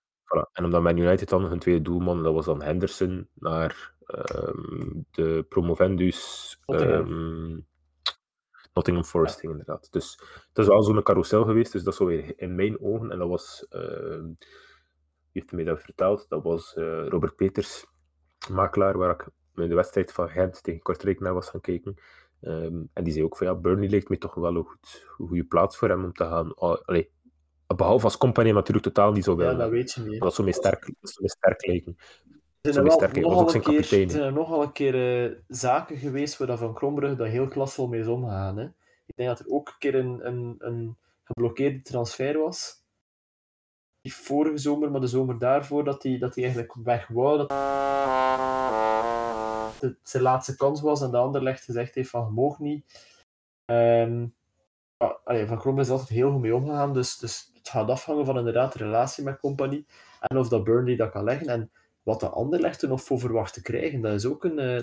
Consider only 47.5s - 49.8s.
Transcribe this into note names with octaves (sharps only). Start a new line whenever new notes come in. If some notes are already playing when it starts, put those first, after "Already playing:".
Already playing: C#3
C3
C3
A2
A#2
A2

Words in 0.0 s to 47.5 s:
voilà. En omdat Man United dan hun tweede doelman, dat was dan Henderson, naar ehm, de promovendus Nottingham. Nottingham, Nottingham Forest ging, inderdaad. Dus het is wel zo'n carousel geweest, dus dat is zo weer in mijn ogen. En dat was, ehm, wie heeft mij dat verteld? Dat was eh, Robert Peters, makelaar, waar ik in de wedstrijd van Gent tegen Kortrijk naar was gaan kijken. Ehm, en die zei ook van ja, Burnley lijkt me toch wel een, goed, goede plaats voor hem om te gaan. Oh, allee, behalve als compagnie natuurlijk totaal niet zo Ja, willen. dat weet je niet. dat zou mij sterk, dat sterk lijken. Er Zo zijn wel nogal ook een zijn keer, er zijn nogal een keer eh, zaken geweest waar dat Van Krombrugge dat heel klassevol mee is omgegaan. Hè. Ik denk dat er ook een keer een, een, een geblokkeerde transfer was. Die vorige zomer, maar de zomer daarvoor, dat hij dat hij eigenlijk weg wou, dat